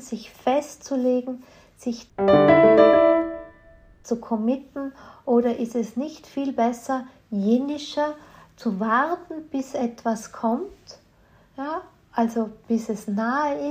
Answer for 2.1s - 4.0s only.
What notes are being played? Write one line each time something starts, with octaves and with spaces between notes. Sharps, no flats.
G3
D5
D3
E4 E5
A3
E4 D5
E4